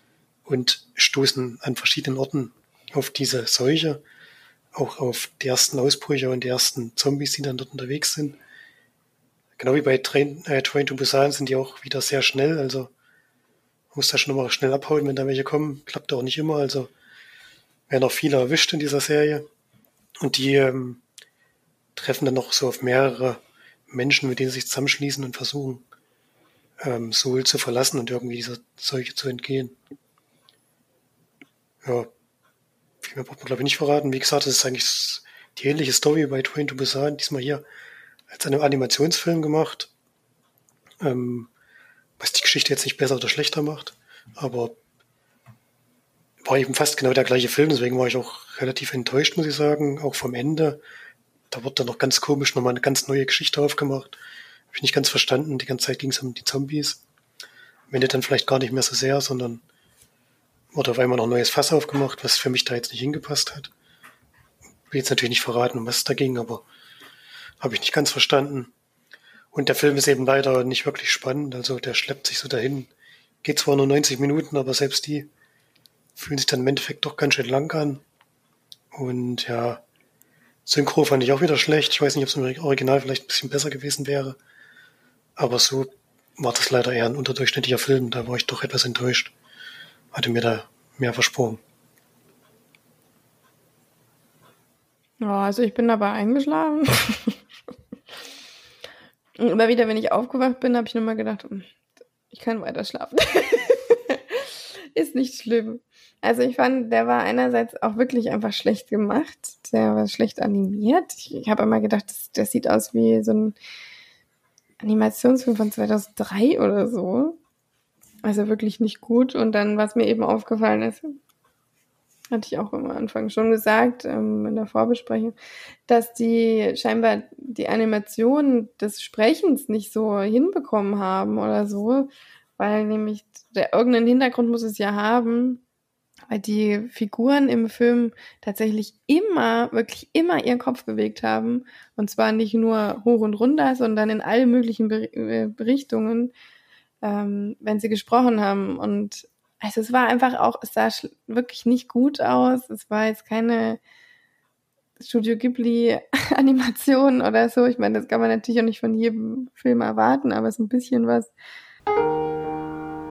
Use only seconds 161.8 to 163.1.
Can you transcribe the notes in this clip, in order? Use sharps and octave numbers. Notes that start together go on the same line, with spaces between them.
G#4
D#2 A#4
D#3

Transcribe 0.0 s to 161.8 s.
und stoßen an verschiedenen Orten auf diese Seuche, auch auf die ersten Ausbrüche und die ersten Zombies, die dann dort unterwegs sind. Genau wie bei Train, äh, Train to Busan sind die auch wieder sehr schnell, also muss da schon immer schnell abhauen, wenn da welche kommen. Klappt auch nicht immer, also werden auch viele erwischt in dieser Serie. Und die ähm, treffen dann noch so auf mehrere Menschen, mit denen sie sich zusammenschließen und versuchen, ähm, Seoul zu verlassen und irgendwie dieser Seuche zu entgehen. Ja, viel mehr braucht man glaube ich nicht verraten. Wie gesagt, das ist eigentlich die ähnliche Story bei Train to Busan, diesmal hier als einem Animationsfilm gemacht, ähm, was die Geschichte jetzt nicht besser oder schlechter macht, aber war eben fast genau der gleiche Film, deswegen war ich auch relativ enttäuscht, muss ich sagen, auch vom Ende. Da wird dann noch ganz komisch nochmal eine ganz neue Geschichte aufgemacht. Habe ich nicht ganz verstanden. Die ganze Zeit ging es um die Zombies. Am Ende dann vielleicht gar nicht mehr so sehr, sondern wurde auf einmal noch ein neues Fass aufgemacht, was für mich da jetzt nicht hingepasst hat. Will jetzt natürlich nicht verraten, um was es da ging, aber habe ich nicht ganz verstanden. Und der Film ist eben leider nicht wirklich spannend, also der schleppt sich so dahin. Geht zwar nur 90 Minuten, aber selbst die fühlen sich dann im Endeffekt doch ganz schön lang an. Und ja, Synchro fand ich auch wieder schlecht. Ich weiß nicht, ob es im Original vielleicht ein bisschen besser gewesen wäre. Aber so war das leider eher ein unterdurchschnittlicher Film. Da war ich doch etwas enttäuscht hatte mir da mehr versprochen. Ja, also ich bin dabei eingeschlafen. Und immer wieder, wenn ich aufgewacht bin, habe ich nur mal gedacht, hm, ich kann weiter schlafen. Ist nicht schlimm. Also ich fand, der war einerseits auch wirklich einfach schlecht gemacht. Der war schlecht animiert. Ich, ich habe immer gedacht, das, das sieht aus wie so ein Animationsfilm von 2003 oder so. Also wirklich nicht gut. Und dann, was mir eben aufgefallen ist, hatte ich auch am Anfang schon gesagt, ähm, in der Vorbesprechung, dass die scheinbar die Animation des Sprechens nicht so hinbekommen haben oder so, weil nämlich der irgendeinen Hintergrund muss es ja haben, weil die Figuren im Film tatsächlich immer, wirklich immer ihren Kopf bewegt haben. Und zwar nicht nur hoch und runter, sondern in alle möglichen äh, Richtungen, ähm, wenn sie gesprochen haben. Und also es war einfach auch, es sah wirklich nicht gut aus. Es war jetzt keine Studio Ghibli Animation oder so. Ich meine, das kann man natürlich auch nicht von jedem Film erwarten, aber ist ein bisschen was